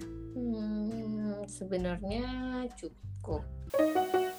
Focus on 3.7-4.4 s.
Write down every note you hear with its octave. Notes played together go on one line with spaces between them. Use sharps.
C#5
D#4 D#5
F#4 F#5
F#4 F#5